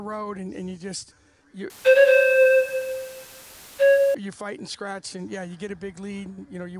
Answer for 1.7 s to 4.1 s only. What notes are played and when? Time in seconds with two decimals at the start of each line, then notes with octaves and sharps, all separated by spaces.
1.85 C5
1.95 C#5
2.06 C5
3.79 C#5